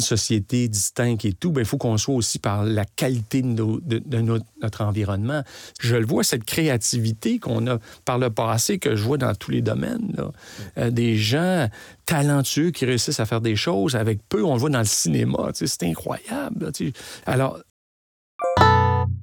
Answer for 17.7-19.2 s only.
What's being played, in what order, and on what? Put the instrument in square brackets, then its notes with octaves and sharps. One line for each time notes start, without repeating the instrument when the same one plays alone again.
[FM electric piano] C5 F5 D6
[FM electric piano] F#2 B2 [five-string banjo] B3 A4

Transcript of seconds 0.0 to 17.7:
société distincte et tout, ben il faut qu'on soit aussi par la qualité de, notre, environnement. Je le vois cette créativité qu'on a par le passé que je vois dans tous les domaines. Euh, des gens talentueux qui réussissent à faire des choses avec peu. On le voit dans le cinéma. C'est incroyable. Alors